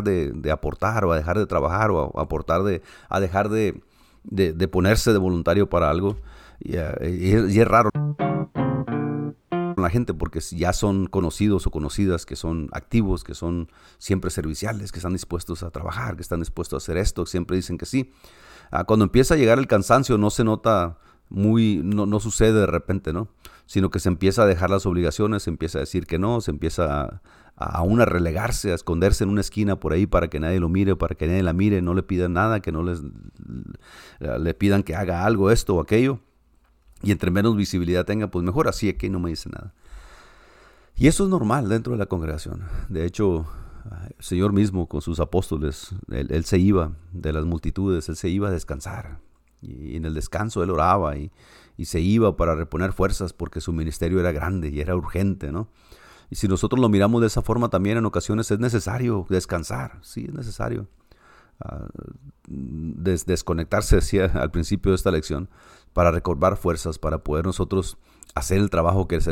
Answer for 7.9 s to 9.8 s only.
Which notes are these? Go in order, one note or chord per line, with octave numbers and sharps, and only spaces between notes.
D3
C#2 D#3 G3 C#5 F5
D#2 A#2 C#3 C4
A#2 D3
F3 F4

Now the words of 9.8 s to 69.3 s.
la gente porque ya son conocidos o conocidas que son activos, que son siempre serviciales, que están dispuestos a trabajar, que están dispuestos a hacer esto, siempre dicen que sí. Ah, cuando empieza a llegar el cansancio no se nota muy, no, no, sucede de repente, ¿no? Sino que se empieza a dejar las obligaciones, se empieza a decir que no, se empieza a, aún a relegarse, a esconderse en una esquina por ahí para que nadie lo mire, para que nadie la mire, no le pidan nada, que no les le pidan que haga algo, esto o aquello. Y entre menos visibilidad tenga, pues mejor. Así es que no me dice nada. Y eso es normal dentro de la congregación. De hecho, el Señor mismo con sus apóstoles, él, se iba de las multitudes, él se iba a descansar. Y en el descanso él oraba y, y, se iba para reponer fuerzas porque su ministerio era grande y era urgente, ¿no? Y si nosotros lo miramos de esa forma también en ocasiones es necesario descansar, sí, es necesario. Ah, desconectarse, decía al principio de esta lección, para recobrar fuerzas, para poder nosotros hacer el trabajo que se